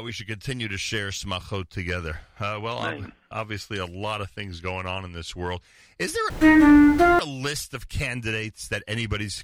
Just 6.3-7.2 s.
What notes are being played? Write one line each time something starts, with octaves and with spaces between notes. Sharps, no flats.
D#4
D4
F4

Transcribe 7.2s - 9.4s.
a list of candidates that anybody's